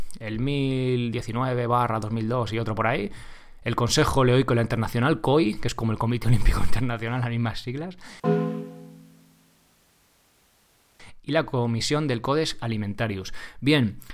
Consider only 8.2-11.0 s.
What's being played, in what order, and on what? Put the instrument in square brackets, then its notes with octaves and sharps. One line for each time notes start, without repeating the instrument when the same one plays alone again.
[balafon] E3 A3 C4 G#4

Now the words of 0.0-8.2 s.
el 1019-2002 y otro por ahí, el Consejo Leoico Internacional, COI, que es como el Comité Olímpico Internacional, las mismas siglas,